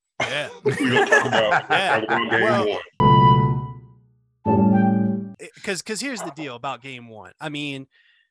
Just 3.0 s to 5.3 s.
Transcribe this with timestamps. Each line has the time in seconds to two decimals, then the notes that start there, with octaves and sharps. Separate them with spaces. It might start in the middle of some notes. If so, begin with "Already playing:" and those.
Already playing: C#2 B2 F#3 A3 B5
4.46 A2 G3 C#4 G4 A5
4.73 G5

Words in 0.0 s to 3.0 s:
Yeah. we're gonna talk about, Yeah. game Well, one.